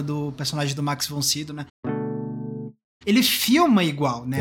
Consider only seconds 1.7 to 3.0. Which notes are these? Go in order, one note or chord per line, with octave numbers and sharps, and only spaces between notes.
B2 D3 A3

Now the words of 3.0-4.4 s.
Ele filma igual, né?